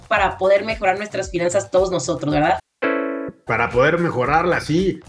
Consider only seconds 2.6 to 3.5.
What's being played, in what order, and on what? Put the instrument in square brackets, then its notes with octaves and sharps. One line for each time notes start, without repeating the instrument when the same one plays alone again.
[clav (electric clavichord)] C#4 E4 A4 B4 C5 D5